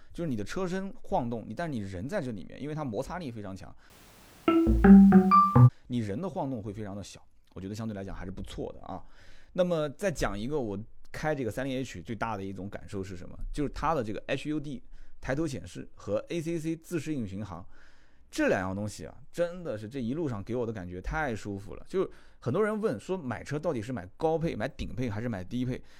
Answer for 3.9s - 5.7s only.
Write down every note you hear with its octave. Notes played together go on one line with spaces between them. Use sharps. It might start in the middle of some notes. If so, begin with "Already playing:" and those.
E4
A1
G3
F#3
D6
B2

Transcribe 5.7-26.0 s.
你人的晃动会非常的小，我觉得相对来讲还是不错的啊。那么再讲一个我 开这个三零 H 最大的一种感受是什么？就是它的这个 HUD 抬头显示和 ACC 自适应巡航 这两样东西啊，真的是这一路上给我的感觉太舒服了。就是很多人问说买车到底是买高配、买顶配还是买低配？